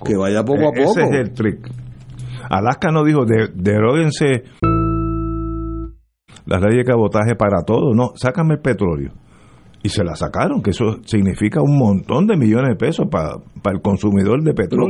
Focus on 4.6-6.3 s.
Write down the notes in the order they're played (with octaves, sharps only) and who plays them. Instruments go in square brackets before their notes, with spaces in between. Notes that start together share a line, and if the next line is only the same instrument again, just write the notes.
[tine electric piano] A1 E4 E6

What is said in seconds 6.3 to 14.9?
las leyes de cabotaje para todo, no, sácame el petróleo. Y se la sacaron, que eso significa un montón de millones de pesos para, para el consumidor de petróleo.